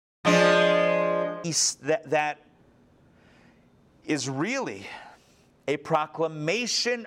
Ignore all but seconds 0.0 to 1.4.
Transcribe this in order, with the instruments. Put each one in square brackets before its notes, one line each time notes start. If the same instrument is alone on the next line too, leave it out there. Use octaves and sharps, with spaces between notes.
[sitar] F3 G#3 D4